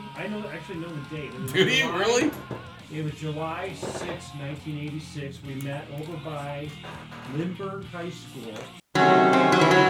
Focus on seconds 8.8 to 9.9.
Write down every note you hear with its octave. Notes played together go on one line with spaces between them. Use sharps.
C3 D#3 F#3 A3 C#4
C4
F#3
E3
F#3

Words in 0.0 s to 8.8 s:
I know actually know the date. It was Do you July- really? It was July 6, 1986. We met over by Lindbergh High School.